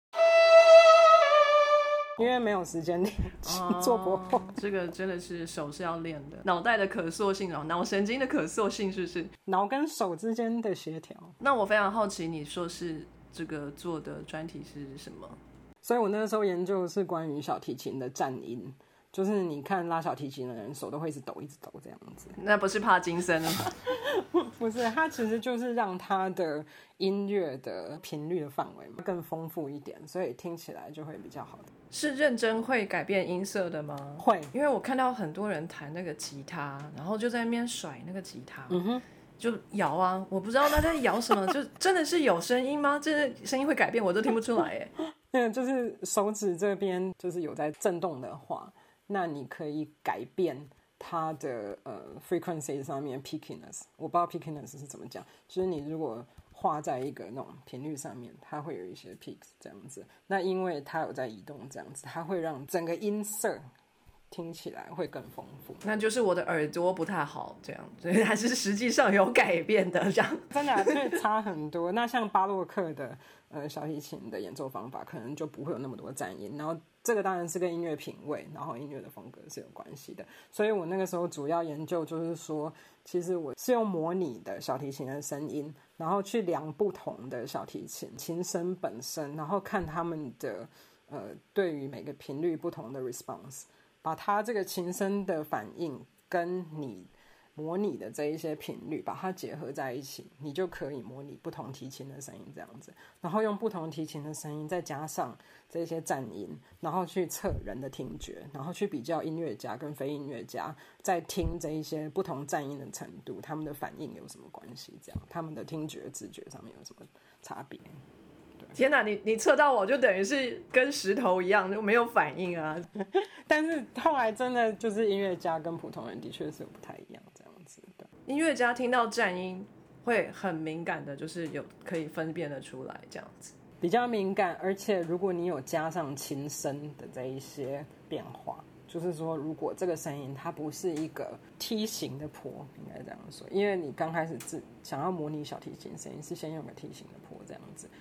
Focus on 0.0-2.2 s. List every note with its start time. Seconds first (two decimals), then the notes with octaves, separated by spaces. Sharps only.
0.16 E5
1.22 D5